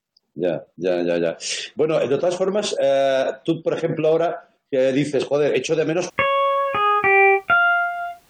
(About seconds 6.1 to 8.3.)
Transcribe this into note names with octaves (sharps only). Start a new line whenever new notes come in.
C#5
G#4
G4
F5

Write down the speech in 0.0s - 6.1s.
Ya, ya, ya, ya. Bueno, de todas formas, eh, tú, por ejemplo, ahora que dices, joder, echo de menos